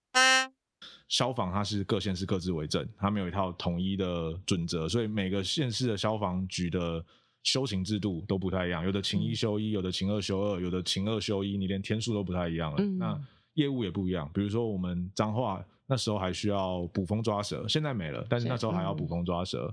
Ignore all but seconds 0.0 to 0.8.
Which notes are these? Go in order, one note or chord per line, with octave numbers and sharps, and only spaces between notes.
C4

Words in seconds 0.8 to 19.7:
消防它是各县市各自为政，它没有一套统一的准则，所以每个县市的消防局的。修行制度都不太一样，有的勤一休一，有的勤二休二，有的勤二休一，你连天数都不太一样了。嗯、那业务也不一样，比如说我们彰化那时候还需要捕风抓蛇，现在没了，但是那时候还要捕风抓蛇。